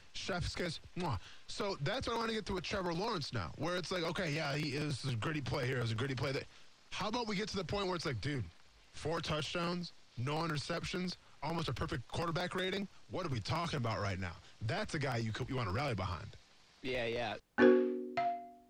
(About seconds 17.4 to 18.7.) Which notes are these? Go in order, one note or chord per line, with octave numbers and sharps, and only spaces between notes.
B3 D4 F#4 A#4 C5
F5